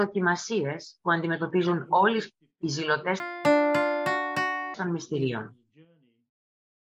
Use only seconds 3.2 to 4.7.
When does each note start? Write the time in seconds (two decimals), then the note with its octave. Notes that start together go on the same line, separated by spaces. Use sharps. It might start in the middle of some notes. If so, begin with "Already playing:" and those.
Already playing: F4
3.45 D4
3.74 F4
4.06 F#4
4.36 F#4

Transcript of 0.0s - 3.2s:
δοκιμασίες που αντιμετωπίζουν όλοι οι ζηλωτές